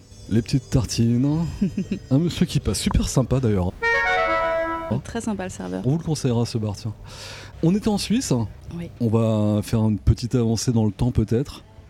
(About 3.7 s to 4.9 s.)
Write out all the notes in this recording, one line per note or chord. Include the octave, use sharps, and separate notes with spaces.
A#4
C#5
F#5
E5
E4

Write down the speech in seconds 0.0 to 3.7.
les petites tartines. un monsieur qui passe super sympa d'ailleurs.